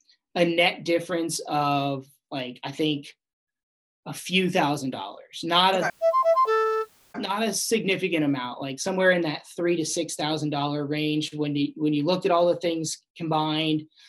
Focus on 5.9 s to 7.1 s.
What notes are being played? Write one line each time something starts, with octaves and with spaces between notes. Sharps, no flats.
E5
C6
E5
C6
A4